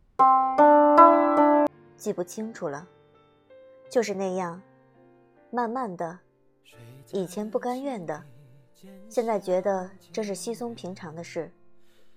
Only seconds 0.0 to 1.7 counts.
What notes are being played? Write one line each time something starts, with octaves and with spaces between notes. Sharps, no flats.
C4
D4
E4
D4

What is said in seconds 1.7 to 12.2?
记不清楚了。就是那样，慢慢的。以前不甘愿的，现在觉得这是稀松平常的事。